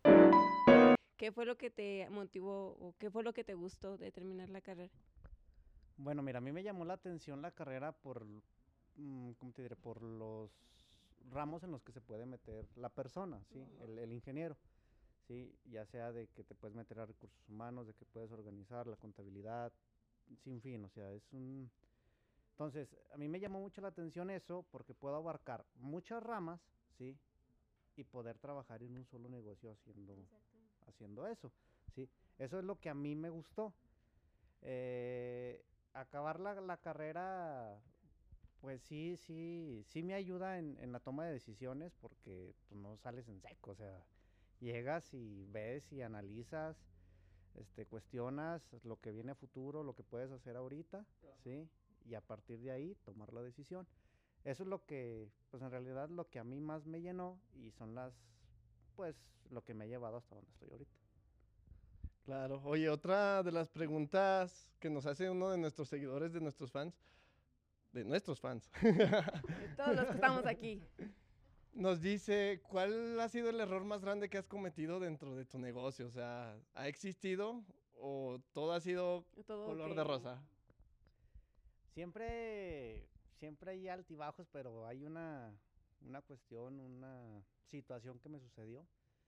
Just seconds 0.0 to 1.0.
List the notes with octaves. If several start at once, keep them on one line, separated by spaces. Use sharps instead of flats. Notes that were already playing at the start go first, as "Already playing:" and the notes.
F#3 G#3 A#3 D4 E4 D5
B5
D#3 A#3 B3 D#4 F4 C#5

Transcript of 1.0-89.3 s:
qué fue lo que te motivó o qué fue lo que te gustó de terminar la carrera. Bueno, mira, a mí me llamó la atención la carrera por, mm, ¿cómo te diré? Por los ramos en los que se puede meter la persona, ¿sí? El, el ingeniero, ¿sí? Ya sea de que te puedes meter a recursos humanos, de que puedes organizar la contabilidad, sin fin, o sea, es un... Entonces, a mí me llamó mucho la atención eso porque puedo abarcar muchas ramas, ¿sí? Y poder trabajar en un solo negocio haciendo, haciendo eso, ¿sí? Eso es lo que a mí me gustó. Eh, acabar la, la carrera, pues sí, sí, sí me ayuda en, en la toma de decisiones porque pues, no sales en seco, o sea, llegas y ves y analizas, este, cuestionas lo que viene a futuro, lo que puedes hacer ahorita, ¿sí? Y a partir de ahí tomar la decisión. Eso es lo que, pues en realidad lo que a mí más me llenó y son las, pues lo que me ha llevado hasta donde estoy ahorita. Claro. Oye, otra de las preguntas que nos hace uno de nuestros seguidores, de nuestros fans, de nuestros fans. De todos los que estamos aquí. Nos dice, ¿cuál ha sido el error más grande que has cometido dentro de tu negocio? O sea, ¿ha existido o todo ha sido Todo color de rosa? Siempre, siempre hay altibajos, pero hay una, una cuestión, una situación que me sucedió